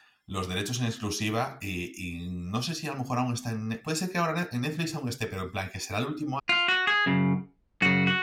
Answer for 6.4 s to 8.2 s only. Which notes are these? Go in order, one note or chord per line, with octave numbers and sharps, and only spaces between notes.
F4
F#4
G#4
F#2 C#3
F#2 C#3 F#4
F#4